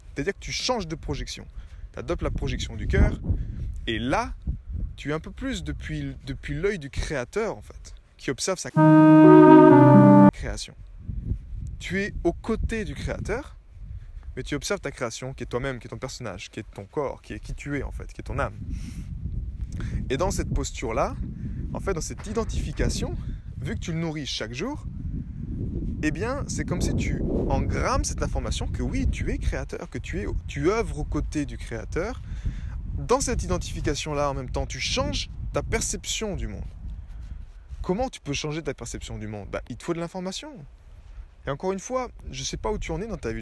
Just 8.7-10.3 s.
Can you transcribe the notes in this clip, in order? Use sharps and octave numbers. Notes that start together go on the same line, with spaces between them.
D#3 D#4
D#3
F#4
C4
C3 D4
G3